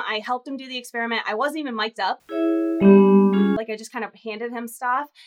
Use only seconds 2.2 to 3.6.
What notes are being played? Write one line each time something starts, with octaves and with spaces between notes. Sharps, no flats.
E4 G#4 C#5 E5
G3 G#3 B3 D4 G4
G#3 C#4 F4 G#4